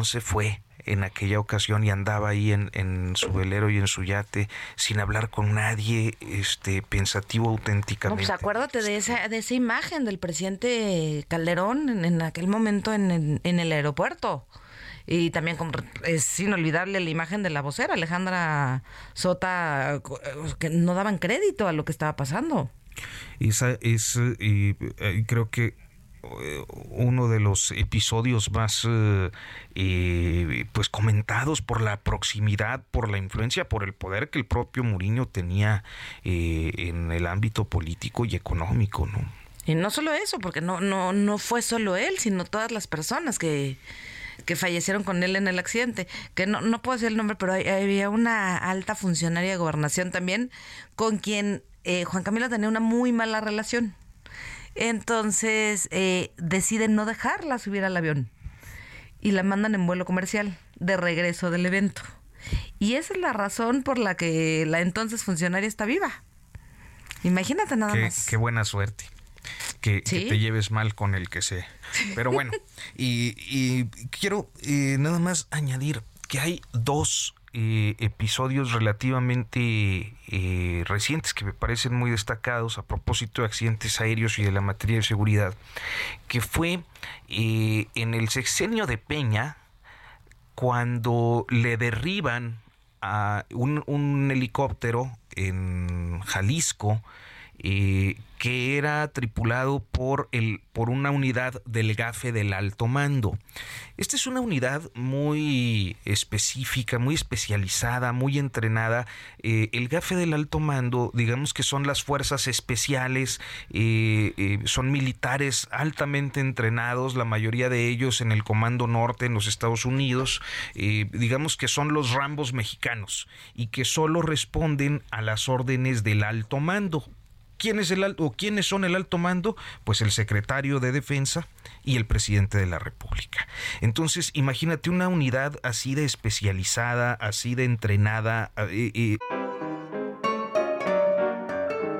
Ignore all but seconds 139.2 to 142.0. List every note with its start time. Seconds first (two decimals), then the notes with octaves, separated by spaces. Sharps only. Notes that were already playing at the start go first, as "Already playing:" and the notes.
Already playing: B4
139.30 G3 C4 E4 G4
139.61 D#3
139.92 G#3 C4
140.24 A3 C#5
140.55 C#4 F4 D#5
140.80 C#5
140.86 F#3 D5
141.18 A#3 D4 F#4
141.49 F#2 D5
141.70 A4
141.80 D#3 G#3